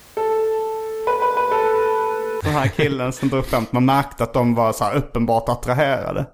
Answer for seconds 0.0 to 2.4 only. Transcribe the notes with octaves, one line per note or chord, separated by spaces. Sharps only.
A4
B4
B4
B4
A4